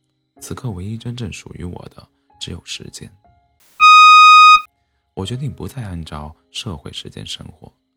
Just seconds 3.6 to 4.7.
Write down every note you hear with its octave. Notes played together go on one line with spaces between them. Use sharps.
D#6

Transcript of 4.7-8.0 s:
我决定不再按照社会时间生活，